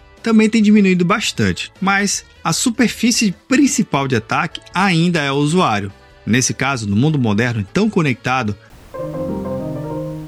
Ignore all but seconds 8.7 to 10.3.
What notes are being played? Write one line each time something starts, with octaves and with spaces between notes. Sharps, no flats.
C5
D#3 D5
F2 C5
G3 A#4
C3 C5
D#3 D#5
D#3 D5
A#4
D#3 C5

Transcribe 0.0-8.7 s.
também tem diminuído bastante, mas a superfície principal de ataque ainda é o usuário. Nesse caso, no mundo moderno tão conectado,